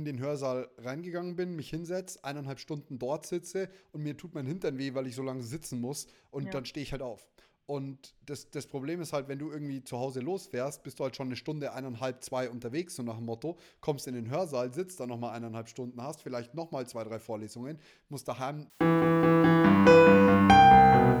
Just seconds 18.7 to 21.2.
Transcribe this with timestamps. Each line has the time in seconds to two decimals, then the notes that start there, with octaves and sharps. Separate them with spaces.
18.81 E3
19.02 E3
19.23 E3
19.44 E3
19.64 G2
19.86 E3 B4
20.07 G2
20.28 G2
20.49 C2 G5
20.71 C2
20.92 B2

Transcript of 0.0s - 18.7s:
den Hörsaal reingegangen bin, mich hinsetze, eineinhalb Stunden dort sitze und mir tut mein Hintern weh, weil ich so lange sitzen muss und ja. dann stehe ich halt auf. Und das, das Problem ist halt, wenn du irgendwie zu Hause losfährst, bist du halt schon eine Stunde, eineinhalb, zwei unterwegs, so nach dem Motto, kommst in den Hörsaal, sitzt dann nochmal eineinhalb Stunden, hast vielleicht nochmal zwei, drei Vorlesungen, musst daheim,